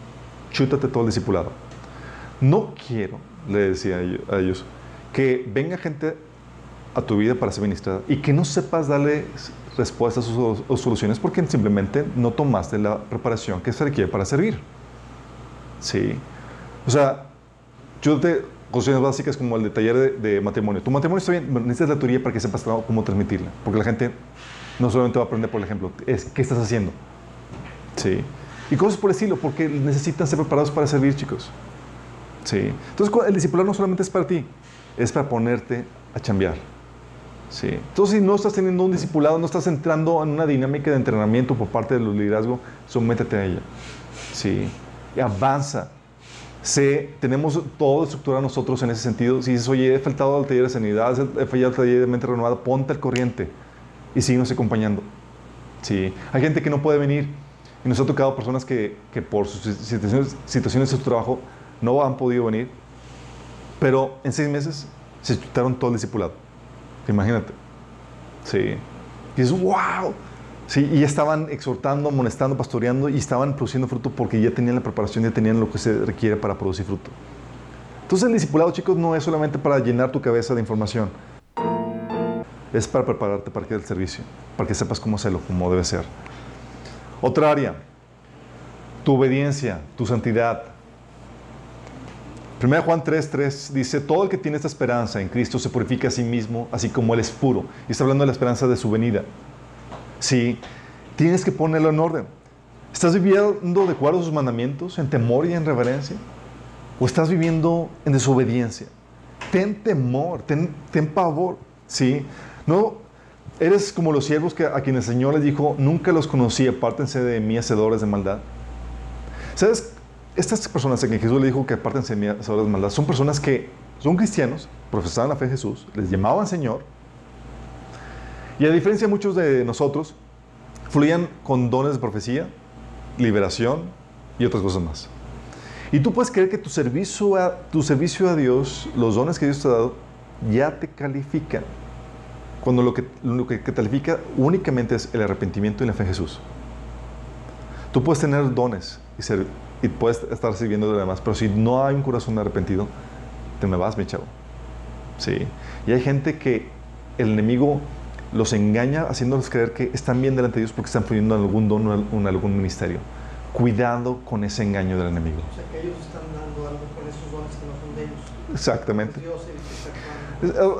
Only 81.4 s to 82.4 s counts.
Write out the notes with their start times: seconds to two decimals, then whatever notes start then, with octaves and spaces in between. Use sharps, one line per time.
81.57 A2 F3 A#3 A#5
82.10 A2 F3 A#3 A5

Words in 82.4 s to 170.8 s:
es para prepararte para que el servicio, para que sepas cómo hacerlo, cómo debe ser. Otra área, tu obediencia, tu santidad, 1 Juan 3:3 dice, todo el que tiene esta esperanza en Cristo se purifica a sí mismo, así como Él es puro. Y está hablando de la esperanza de su venida. Sí, tienes que ponerlo en orden. ¿Estás viviendo de acuerdo a sus mandamientos, en temor y en reverencia? ¿O estás viviendo en desobediencia? Ten temor, ten, ten pavor. ¿sí? No, Eres como los siervos que, a quienes el Señor les dijo, nunca los conocí, apártense de mí, hacedores de maldad. ¿Sabes? Estas personas a quien Jesús le dijo que hacedores de maldad, son personas que son cristianos, profesaban la fe de Jesús, les llamaban Señor, y a diferencia de muchos de nosotros, fluían con dones de profecía, liberación y otras cosas más. Y tú puedes creer que tu servicio a, tu servicio a Dios, los dones que Dios te ha dado, ya te califican. Cuando lo que, lo que califica únicamente es el arrepentimiento y la fe en Jesús. Tú puedes tener dones y, ser, y puedes estar sirviendo de los demás, pero si no hay un corazón arrepentido, te me vas, mi chavo. Sí. Y hay gente que el enemigo los engaña haciéndoles creer que están bien delante de Dios porque están fluyendo en algún don o en algún ministerio. Cuidado con ese engaño del enemigo. O sea, que ellos están dando algo con esos dones que no son de ellos. Exactamente. Es Dios el que está actuando.